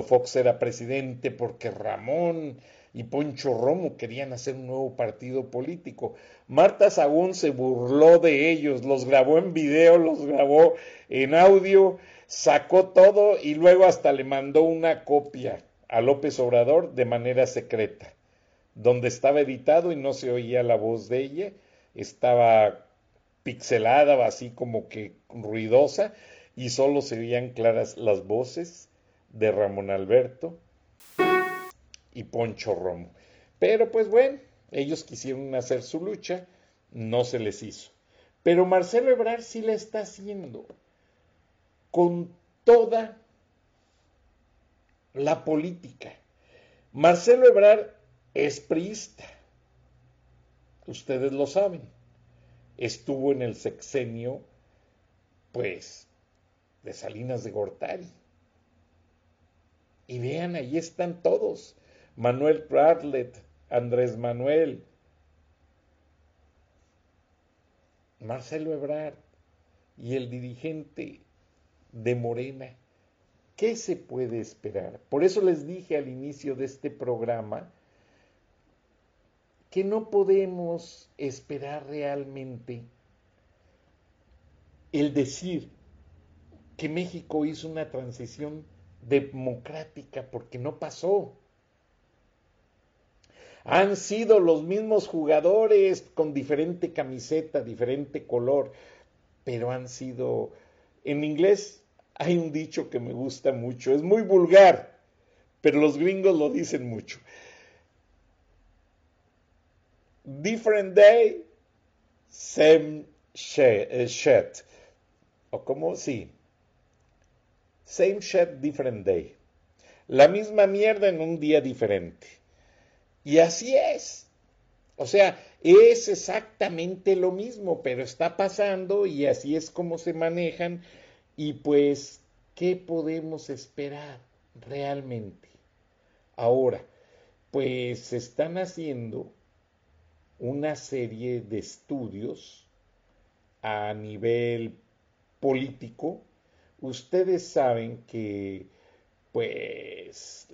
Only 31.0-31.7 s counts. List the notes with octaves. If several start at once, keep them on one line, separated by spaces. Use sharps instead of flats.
F#4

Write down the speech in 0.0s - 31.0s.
Fox era presidente, porque Ramón y Poncho Romo querían hacer un nuevo partido político. Marta Sagún se burló de ellos, los grabó en video, los grabó en audio, sacó todo y luego hasta le mandó una copia a López Obrador de manera secreta, donde estaba editado y no se oía la voz de ella, estaba pixelada, así como que ruidosa, y solo se oían claras las voces de Ramón Alberto